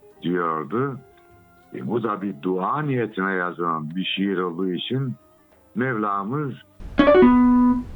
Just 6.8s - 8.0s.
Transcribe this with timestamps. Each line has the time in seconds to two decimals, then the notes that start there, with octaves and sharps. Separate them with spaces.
6.99 C#4
7.07 D5
7.15 F#4
7.22 B3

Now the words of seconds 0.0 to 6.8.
diyordu. E, bu da bir dua niyetine yazılan bir şiir olduğu için Mevlamız